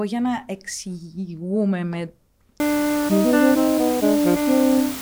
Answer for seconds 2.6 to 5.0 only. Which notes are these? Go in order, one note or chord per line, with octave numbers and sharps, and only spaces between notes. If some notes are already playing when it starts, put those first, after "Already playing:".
Already playing: D4
G3 D#4
B3
D4
C4
C4 D#4
B3
G#3 D4
F3
D4
C4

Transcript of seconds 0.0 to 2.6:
για να εξηγούμε με